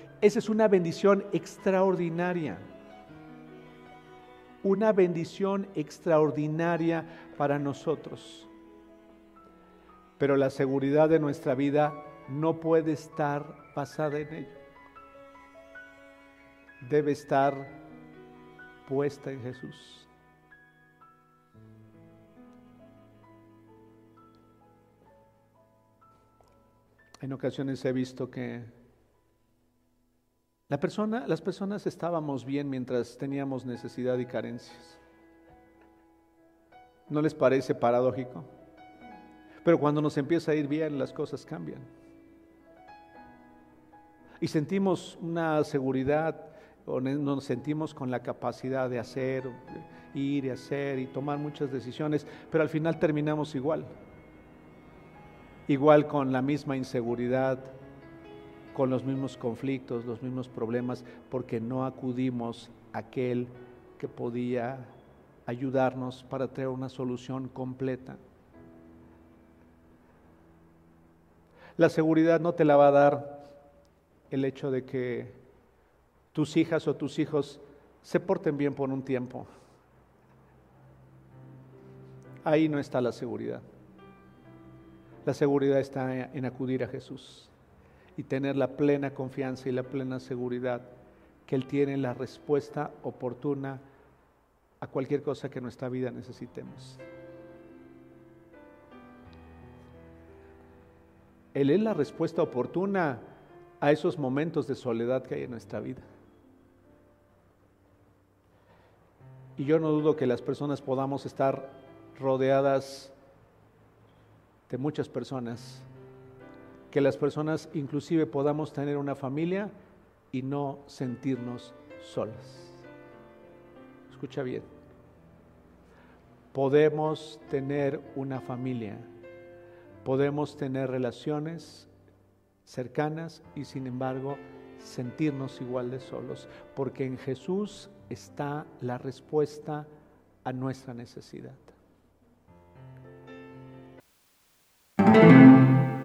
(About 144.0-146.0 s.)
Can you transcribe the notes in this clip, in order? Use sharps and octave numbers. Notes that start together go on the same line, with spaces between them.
G2
A2
A3
E3
C3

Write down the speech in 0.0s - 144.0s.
Esa es una bendición extraordinaria una bendición extraordinaria para nosotros. Pero la seguridad de nuestra vida no puede estar basada en ello. Debe estar puesta en Jesús. En ocasiones he visto que la persona, las personas estábamos bien mientras teníamos necesidad y carencias. ¿No les parece paradójico? Pero cuando nos empieza a ir bien, las cosas cambian. Y sentimos una seguridad, o nos sentimos con la capacidad de hacer, ir y hacer y tomar muchas decisiones, pero al final terminamos igual. Igual con la misma inseguridad, con los mismos conflictos, los mismos problemas, porque no acudimos a aquel que podía ayudarnos para traer una solución completa. La seguridad no te la va a dar el hecho de que tus hijas o tus hijos se porten bien por un tiempo. Ahí no está la seguridad. La seguridad está en acudir a Jesús y tener la plena confianza y la plena seguridad que Él tiene la respuesta oportuna a cualquier cosa que nuestra vida necesitemos. Él es la respuesta oportuna a esos momentos de soledad que hay en nuestra vida. Y yo no dudo que las personas podamos estar rodeadas de muchas personas que las personas inclusive podamos tener una familia y no sentirnos solas. Escucha bien. Podemos tener una familia, podemos tener relaciones cercanas y sin embargo sentirnos igual de solos, porque en Jesús está la respuesta a nuestra necesidad.